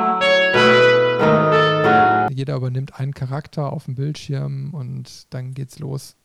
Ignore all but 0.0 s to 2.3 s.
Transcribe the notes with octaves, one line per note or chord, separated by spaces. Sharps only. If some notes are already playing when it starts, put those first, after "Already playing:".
Already playing: F#3 A3 E4
C#5
B2 A3 E4 B4
G#2 D#3 A3 D#4
A4
A2 F#3 C#4 F#4 G#4